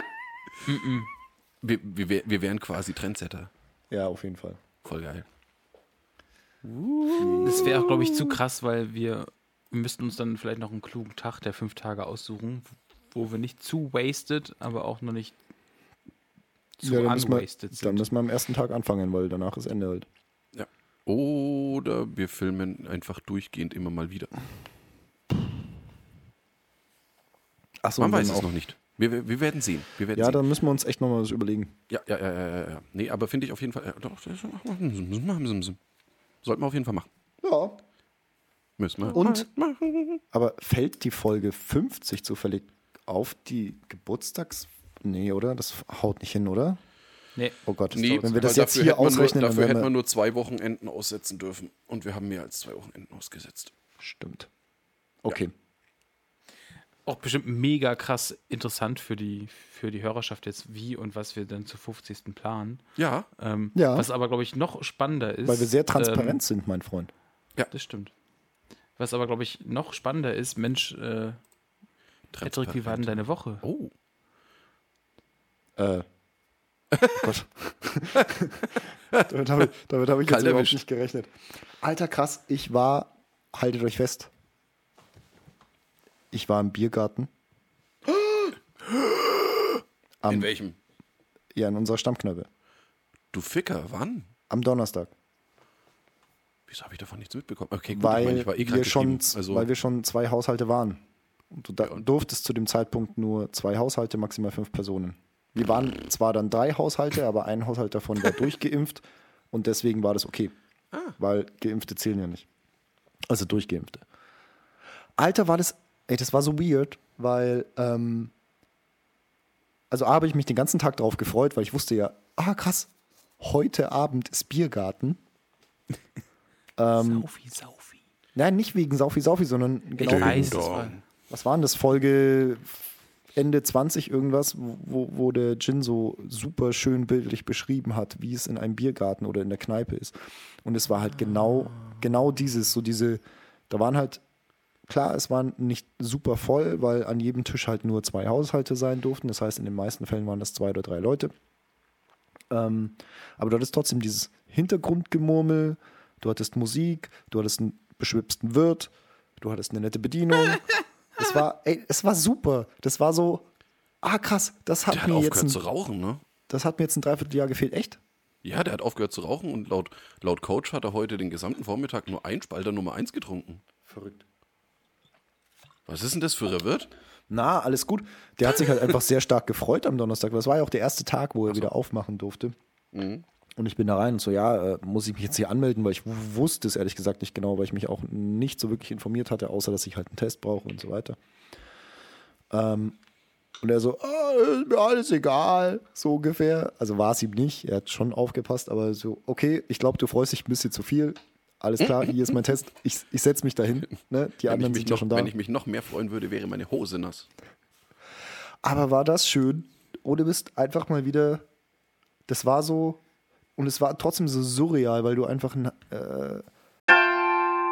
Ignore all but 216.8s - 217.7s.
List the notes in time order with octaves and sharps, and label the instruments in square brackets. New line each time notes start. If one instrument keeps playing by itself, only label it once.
[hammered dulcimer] F4 G5 A5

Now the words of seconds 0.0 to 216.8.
Wir, wir, wär- wir wären quasi Trendsetter. Ja, auf jeden Fall. Voll geil. Das wäre auch, glaube ich, zu krass, weil wir, wir müssten uns dann vielleicht noch einen klugen Tag der fünf Tage aussuchen, wo wir nicht zu wasted, aber auch noch nicht zu ja, dann, müssen wir, unwasted dann sind. müssen wir am ersten Tag anfangen, weil danach ist Ende halt. Ja. Oder wir filmen einfach durchgehend immer mal wieder. Achso, Man weiß es noch nicht. Wir, wir, wir werden sehen. Wir werden Ja, sehen. dann müssen wir uns echt nochmal was überlegen. Ja, ja, ja, ja, ja, ja. Nee, aber finde ich auf jeden Fall. Ja, doch. Sollten wir auf jeden Fall machen. Ja. Müssen wir. Und- machen. Aber fällt die Folge 50 zufällig auf die Geburtstags... Nee, oder? Das haut nicht hin, oder? nee. Oh Gott, Nee, wenn wir das jetzt hier ausrechnen, nur, dafür hätten wir... wir nur zwei Wochenenden aussetzen dürfen. Und wir haben mehr als zwei Wochenenden ausgesetzt. Stimmt. Okay. Auch bestimmt mega krass interessant für die, für die Hörerschaft jetzt, wie und was wir dann zu 50. planen. Ja, Ähm, Ja. Was aber, glaube ich, noch spannender ist. Weil wir sehr transparent Ähm, sind, mein Freund. das stimmt. Was aber, glaube ich, noch spannender ist, Mensch, äh, Patrick, wie war denn deine Woche? Oh. Äh. Gott. damit habe ich, damit hab ich jetzt überhaupt nicht gerechnet. Alter, krass, ich war, haltet euch fest, ich war im Biergarten. In welchem? Ja, in unserer Stammkneipe. Du Ficker, wann? Am Donnerstag. Wieso habe ich davon nichts mitbekommen? Okay, gut, weil, ich meine, ich war eh wir schon. Also, weil wir schon zwei Haushalte waren. Und du da, durftest zu dem Zeitpunkt nur zwei Haushalte, maximal fünf Personen. Wir waren zwar dann drei Haushalte, aber ein Haushalt davon war durchgeimpft und deswegen war das okay. Ah. Weil Geimpfte zählen ja nicht. Also Durchgeimpfte. Alter, war das, ey, das war so weird, weil, ähm, also A, habe ich mich den ganzen Tag drauf gefreut, weil ich wusste ja, ah krass, heute Abend ist Biergarten. Saufi, Saufi. Nein, nicht wegen Saufi Saufi, sondern genau Ich weiß, das war, was war denn das, Folge Ende 20 irgendwas, wo, wo der Gin so super schön bildlich beschrieben hat, wie es in einem Biergarten oder in der Kneipe ist. Und es war halt genau, genau dieses, so diese, da waren halt, klar, es waren nicht super voll, weil an jedem Tisch halt nur zwei Haushalte sein durften. Das heißt, in den meisten Fällen waren das zwei oder drei Leute. Ähm, aber du hattest trotzdem dieses Hintergrundgemurmel, du hattest Musik, du hattest einen beschwipsten Wirt, du hattest eine nette Bedienung. Es war, ey, es war super. Das war so, ah krass, das hat der hat mir jetzt aufgehört ein, zu rauchen, ne? das hat mir jetzt ein Dreivierteljahr gefehlt. Echt? Ja, der hat aufgehört zu rauchen und laut, laut Coach hat er heute den gesamten Vormittag nur ein Spalter Nummer 1 getrunken. Verrückt. Was ist denn das für Wirt? Na, alles gut. Der hat sich halt einfach sehr stark gefreut am Donnerstag. Das war ja auch der erste Tag, wo er wieder aufmachen durfte. Mhm. Und ich bin da rein und so, ja, äh, muss ich mich jetzt hier anmelden, weil ich wusste es ehrlich gesagt nicht genau, weil ich mich auch nicht so wirklich informiert hatte, außer dass ich halt einen Test brauche und so weiter. Ähm, und er so, ah, ist mir alles egal, so ungefähr. Also war es ihm nicht, er hat schon aufgepasst, aber so, okay, ich glaube, du freust dich ein bisschen zu viel. Alles klar, hier ist mein Test, ich, ich setze mich dahin. Ne? Die Wenn anderen mich sind ja noch, schon da. wenn ich mich noch mehr freuen würde, wäre meine Hose nass. Aber war das schön? Ohne Mist, einfach mal wieder. Das war so. Und es war trotzdem so surreal, weil du einfach. ein, Äh,